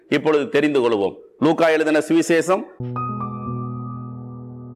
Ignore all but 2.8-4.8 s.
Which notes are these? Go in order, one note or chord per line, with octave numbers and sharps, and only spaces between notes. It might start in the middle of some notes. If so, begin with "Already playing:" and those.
Already playing: B2
D#6
G#3
D6
B2